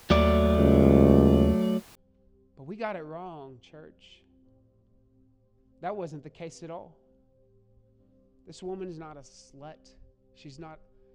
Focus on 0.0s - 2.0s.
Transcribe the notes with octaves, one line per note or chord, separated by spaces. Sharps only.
D#2 F#3 A3 D5
C#2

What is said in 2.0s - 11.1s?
But we got it wrong, church. That wasn't the case at all. This woman is not a slut. She's not